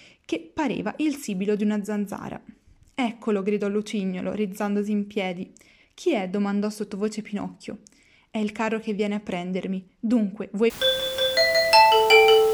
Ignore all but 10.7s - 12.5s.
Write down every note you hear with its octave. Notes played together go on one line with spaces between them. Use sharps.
C5
C5
C5
E5
E5
E5 A5
A4
A4 G5
A4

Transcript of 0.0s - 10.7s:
che pareva il sibilo di una zanzara. Eccolo, gridò Lucignolo, rizzandosi in piedi. Chi è? domandò sottovoce Pinocchio. È il carro che viene a prendermi. Dunque, vuoi